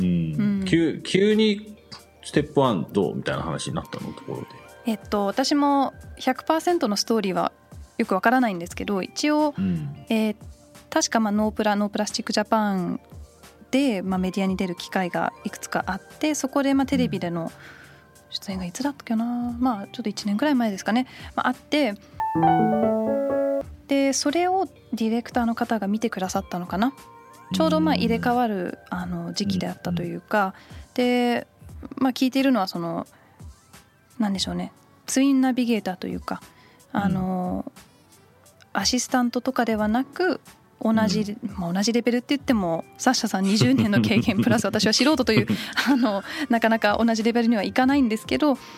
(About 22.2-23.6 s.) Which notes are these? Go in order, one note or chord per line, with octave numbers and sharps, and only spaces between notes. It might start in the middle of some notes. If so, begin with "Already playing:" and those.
Already playing: A5
E3
G5
F#5
A3
D5
A3 E5
C#4
C#4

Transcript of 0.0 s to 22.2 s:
うん。急急に ステップ1どうみたいな話になったのところで。えっと私も100%のストーリーは よくわからないんですけど一応、うん。えー確かまあノープラノープラスチックジャパンで、まあ、メディアに出る機会がいくつかあってそこでまあテレビでの出演がいつだったっけな？まあちょっと1年くらい前ですかね、まあ、あって